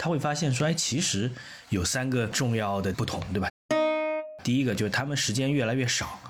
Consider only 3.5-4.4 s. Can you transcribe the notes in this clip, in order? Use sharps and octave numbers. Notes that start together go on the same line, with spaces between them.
D#4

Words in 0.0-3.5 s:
他会发现说，哎，其实有三个重要的不同，对吧？